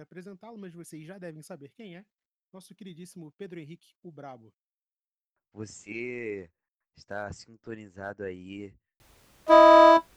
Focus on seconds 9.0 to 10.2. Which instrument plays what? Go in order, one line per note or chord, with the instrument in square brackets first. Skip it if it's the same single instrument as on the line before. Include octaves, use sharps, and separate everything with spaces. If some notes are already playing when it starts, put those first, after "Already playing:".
[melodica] E4 [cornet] D#5